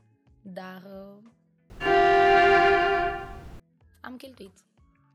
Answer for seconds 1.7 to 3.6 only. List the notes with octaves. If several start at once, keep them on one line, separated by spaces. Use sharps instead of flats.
F4 G4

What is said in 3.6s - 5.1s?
am cheltuit.